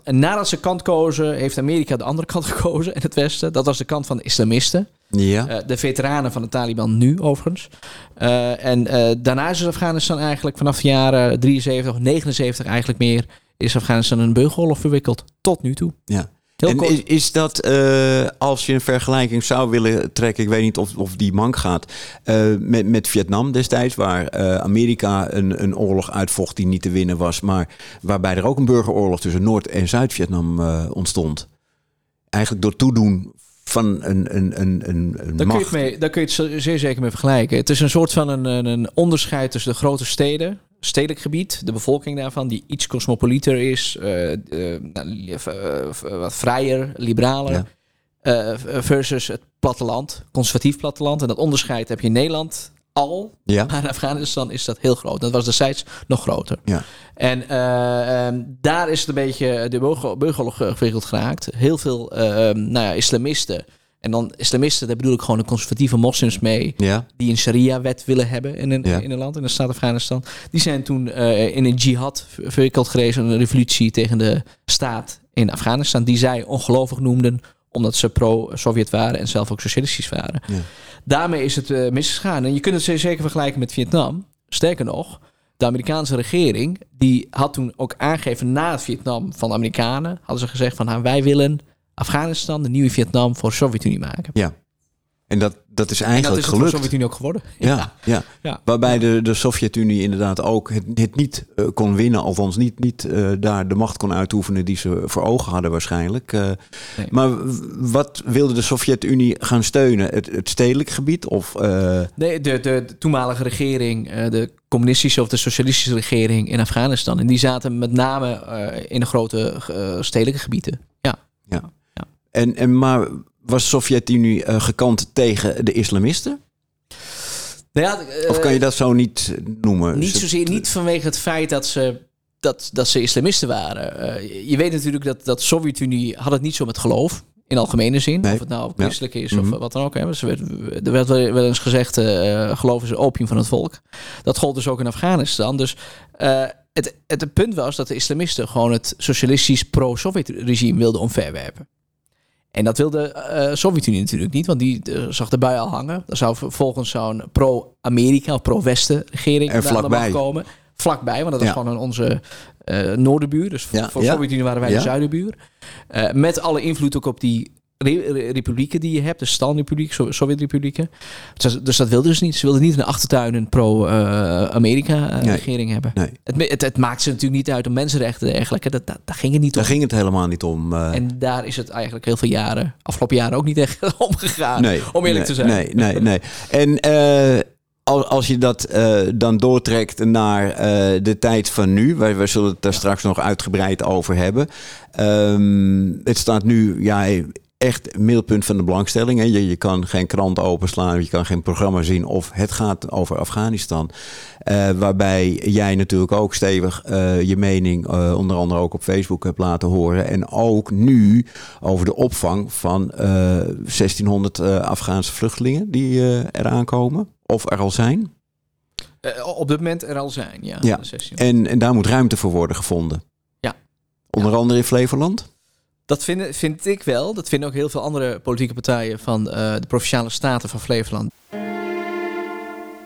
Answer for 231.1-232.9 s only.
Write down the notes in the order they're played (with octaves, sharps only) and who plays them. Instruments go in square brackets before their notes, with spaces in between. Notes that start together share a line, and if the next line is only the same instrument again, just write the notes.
[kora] G#3 [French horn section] A3 D#4 [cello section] F4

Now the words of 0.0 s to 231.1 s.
En nadat ze kant kozen, heeft Amerika de andere kant gekozen in het Westen. Dat was de kant van de islamisten. Ja. Eh, de veteranen van de Taliban nu, overigens. Eh, en eh, daarna is Afghanistan eigenlijk vanaf de jaren 73, 79 eigenlijk meer... is Afghanistan een burgeroorlog verwikkeld. Tot nu toe. ja. Heel en kort. is, is dat, eh, als je een vergelijking zou willen trekken, ik weet niet of, of die mank gaat, eh, met, met Vietnam destijds, waar eh, Amerika een, een oorlog uitvocht die niet te winnen was, maar waarbij er ook een burgeroorlog tussen Noord- en Zuid-Vietnam ontstond. Eigenlijk door toedoen van een, een, een, een, een Daar kun, je het mee, daar kun je het zeer zeker mee vergelijken. Het is een soort van een, een, een onderscheid tussen de grote steden, stedelijk gebied, de bevolking daarvan, die iets cosmopolieter is, eh, eh, nou, eh, wat vrijer, liberaler, Ja. versus het platteland, conservatief platteland. En dat onderscheid heb je in Nederland al, Ja, maar in Afghanistan is dat heel groot. Dat was destijds nog groter. ja. En eh, ehm, daar is het een beetje de burgeroorlog gewikkeld geraakt. Heel veel eh, nou ja, islamisten. En dan islamisten, daar bedoel ik gewoon de conservatieve moslims mee. ja. Die een sharia-wet willen hebben in een, Ja. in een land, in de staat Afghanistan. Die zijn toen eh, in een jihad ver- verwikkeld geweest. Een revolutie tegen de staat in Afghanistan. Die zij ongelovig noemden omdat ze pro-Sovjet waren en zelf ook socialistisch waren. Ja. Daarmee is het eh, misgegaan. En je kunt het zeker vergelijken met Vietnam. Sterker nog, de Amerikaanse regering die had toen ook aangegeven na het Vietnam van de Amerikanen, hadden ze gezegd van nou, wij willen Afghanistan, de nieuwe Vietnam, voor de Sovjet-Unie maken. ja. En dat, dat is En dat eigenlijk is het voor de gelukt. Sovjet-Unie ook geworden. Ja, ja. Ja. Waarbij de, de Sovjet-Unie inderdaad ook het, het niet eh, kon winnen. Althans, niet, niet eh, daar de macht kon uitoefenen die ze voor ogen hadden waarschijnlijk. Eh, Nee. Maar wat wilde de Sovjet-Unie gaan steunen? Het, het stedelijk gebied? Of, Nee, de, de, de toenmalige regering, de communistische of de socialistische regering in Afghanistan. En die zaten met name in de grote stedelijke gebieden. Ja. En, en, maar was de Sovjet-Unie eh, gekant tegen de islamisten? Nou ja, eh, Of kan je dat zo niet noemen? Niet Ze- zozeer niet vanwege het feit dat ze, dat, dat ze islamisten waren. Eh, je weet natuurlijk dat, dat de Sovjet-Unie had het niet zo met geloof. In algemene zin. Nee. Of het nou Ja. christelijk is Mhm. of wat dan ook. Hè. Dus er werd, er werd wel eens gezegd, geloof is opium van het volk. Dat gold dus ook in Afghanistan. Dus het, het, het punt was dat de islamisten gewoon het socialistisch pro-Sovjet-regime wilden omverwerpen. En dat wilde eh Sovjet-Unie natuurlijk niet, want die eh, zag de bui al hangen. Er zou vervolgens zo'n pro-Amerika of pro-Westen regering de macht vlakbij. komen. Vlakbij, want dat was Ja. gewoon onze eh noorderbuur. Dus voor, Ja, voor ja. Sovjet-Unie waren wij de zuiderbuur. Eh, met alle invloed ook op die re- re- republieken die je hebt. De Stalin-republiek, So- Sovjet-republieken. Dus, dus dat wilden ze niet. Ze wilden niet in de achtertuin een pro-Amerika Nee. regering hebben. Nee, Het, het, het maakt ze natuurlijk niet uit om mensenrechten en dergelijke. Dat, dat, daar ging het niet om. daar ging het helemaal niet om. eh, En daar is het eigenlijk heel veel jaren, afgelopen jaren ook niet echt om gegaan. nee, om eerlijk te zijn. Nee, nee, nee. En eh, als, je dat eh, dan doortrekt naar eh, de tijd van nu, wij, wij zullen het daar straks nog uitgebreid over hebben. Ehm, het staat nu ja, echt middelpunt van de belangstelling. Hè. Je, je kan geen krant openslaan, je kan geen programma zien of het gaat over Afghanistan. Eh, waarbij jij natuurlijk ook stevig eh, je mening, eh, onder andere ook op Facebook, hebt laten horen. En ook nu over de opvang van eh 1600 eh, Afghaanse vluchtelingen die eraan komen. Of er al zijn. Op dit moment er al zijn, ja. Ja. de 16. En, en daar moet ruimte voor worden gevonden. Ja. Onder andere in Flevoland. Dat vind, vind ik wel. Dat vinden ook heel veel andere politieke partijen van eh, de Provinciale Staten van Flevoland.